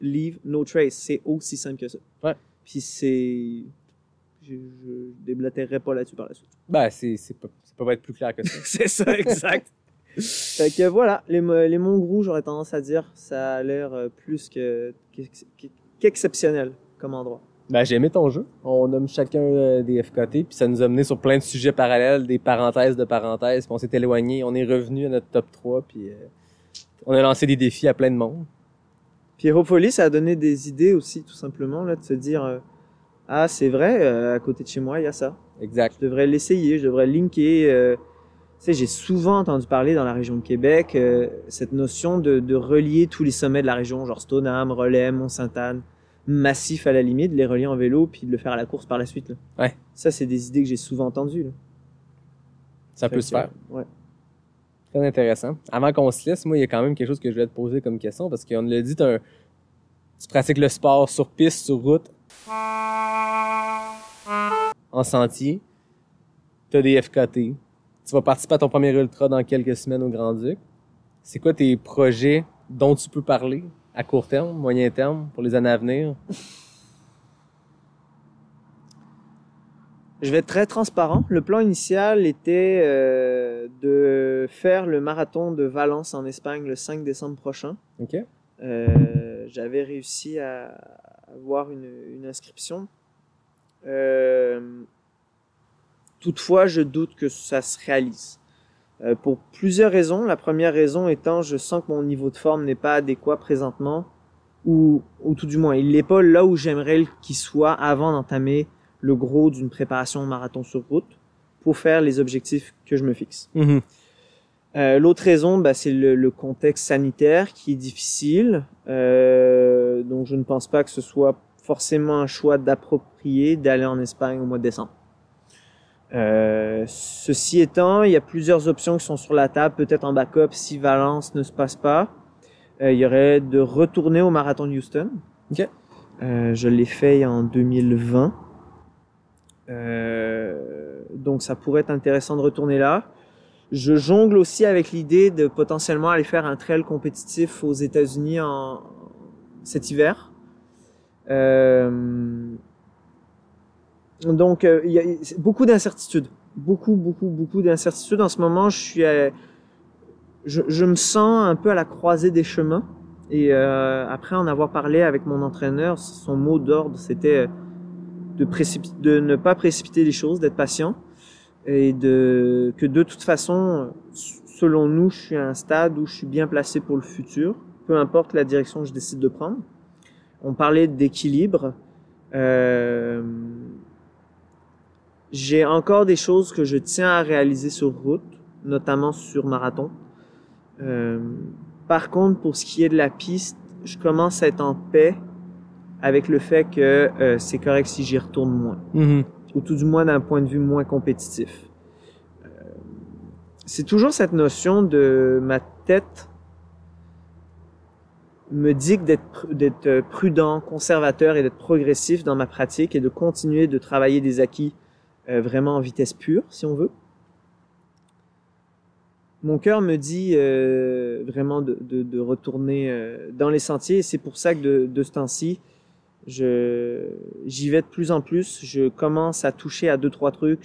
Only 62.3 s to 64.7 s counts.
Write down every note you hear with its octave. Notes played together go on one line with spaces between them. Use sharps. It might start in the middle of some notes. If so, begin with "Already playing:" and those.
A3
G#3
A4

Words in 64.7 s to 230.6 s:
en sentier, tu as des FKT, tu vas participer à ton premier ultra dans quelques semaines au Grand-Duc. C'est quoi tes projets dont tu peux parler à court terme, moyen terme, pour les années à venir? Je vais être très transparent. Le plan initial était euh, de faire le marathon de Valence en Espagne le 5 décembre prochain. OK? Euh, j'avais réussi à avoir une, une inscription. Euh, toutefois, je doute que ça se réalise. Euh, pour plusieurs raisons. La première raison étant, je sens que mon niveau de forme n'est pas adéquat présentement, ou, ou tout du moins, il n'est pas là où j'aimerais qu'il soit avant d'entamer le gros d'une préparation marathon sur route pour faire les objectifs que je me fixe. Mhm. Euh, L'autre raison, bah, c'est le, le contexte sanitaire qui est difficile. Euh, donc, je ne pense pas que ce soit forcément un choix d'approprié d'aller en Espagne au mois de décembre. Euh, ceci étant, il y a plusieurs options qui sont sur la table, peut-être en backup si Valence ne se passe pas. Il y aurait de retourner au marathon de Houston. Je l'ai fait en 2020. Euh, donc ça pourrait être intéressant de retourner là. Je jongle aussi avec l'idée de potentiellement aller faire un trail compétitif aux États-Unis en cet hiver. Euh, donc euh, il y a beaucoup d'incertitudes beaucoup, beaucoup, beaucoup d'incertitudes. En ce moment, je suis, à- je, je me sens un peu à la croisée des chemins. Et euh, après en avoir parlé avec mon entraîneur, son mot d'ordre, c'était de, de ne pas précipiter les choses, d'être patient et de que de toute façon, selon nous, je suis à un stade où je suis bien placé pour le futur, peu importe la direction que je décide de prendre. On parlait d'équilibre. Euh, j'ai encore des choses que je tiens à réaliser sur route, notamment sur marathon. Euh, par contre, pour ce qui est de la piste, je commence à être en paix avec le fait que euh, c'est correct si j'y retourne moins, Mhm. ou tout du moins d'un point de vue moins compétitif. Euh, c'est toujours cette notion de ma tête me dit que d'être euh, prudent, conservateur et d'être progressif dans ma pratique et de continuer de travailler des acquis euh, vraiment en vitesse pure, si on veut. Mon cœur me dit euh, vraiment de, de, de retourner euh, dans les sentiers et c'est pour ça que de, de ce temps-ci, je j'y vais de plus en plus. Je commence à toucher à deux trois trucs.